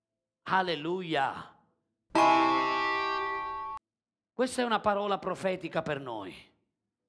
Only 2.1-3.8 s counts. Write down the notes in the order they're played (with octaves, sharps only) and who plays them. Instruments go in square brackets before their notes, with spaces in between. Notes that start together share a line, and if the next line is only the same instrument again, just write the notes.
[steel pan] E4 [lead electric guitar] G4 C6 [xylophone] D#5 G#5 [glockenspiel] A5 C#6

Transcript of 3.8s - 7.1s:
Questa è una parola profetica per noi